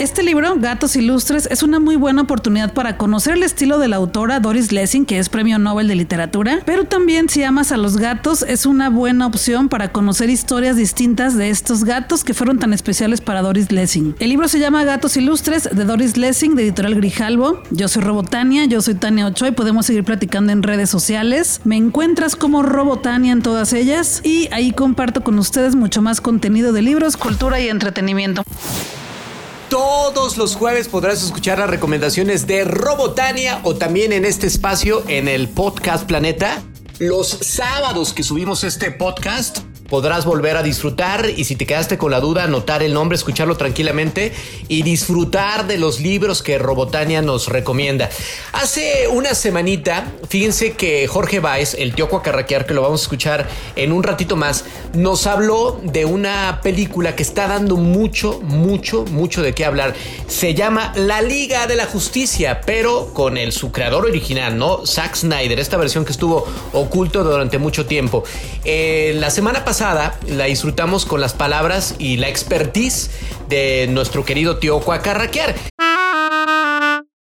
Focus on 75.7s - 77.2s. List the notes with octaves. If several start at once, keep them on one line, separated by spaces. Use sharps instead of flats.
E4
F#4
D#4
D#4
D#4
D4
D4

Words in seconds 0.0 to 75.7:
Este libro, Gatos Ilustres, es una muy buena oportunidad para conocer el estilo de la autora Doris Lessing, que es premio Nobel de Literatura, pero también si amas a los gatos, es una buena opción para conocer historias distintas de estos gatos que fueron tan especiales para Doris Lessing. El libro se llama Gatos Ilustres de Doris Lessing de Editorial Grijalvo. Yo soy Robotania, yo soy Tania Ochoa y podemos seguir platicando en redes sociales. Me encuentras como Robotania en todas ellas y ahí comparto con ustedes mucho más contenido de libros, cultura y entretenimiento. Todos los jueves podrás escuchar las recomendaciones de Robotania o también en este espacio en el podcast Planeta. Los sábados que subimos este podcast podrás volver a disfrutar y si te quedaste con la duda, anotar el nombre, escucharlo tranquilamente y disfrutar de los libros que Robotania nos recomienda. Hace una semanita, fíjense que Jorge Baez, el tío Cuacarraquear, que lo vamos a escuchar en un ratito más, nos habló de una película que está dando mucho, mucho, mucho de qué hablar. Se llama La Liga de la Justicia, pero con el su creador original, ¿no? Zack Snyder, esta versión que estuvo oculto durante mucho tiempo. Eh, la semana pasada la disfrutamos con las palabras y la expertise de nuestro querido tío Cuacarraquear.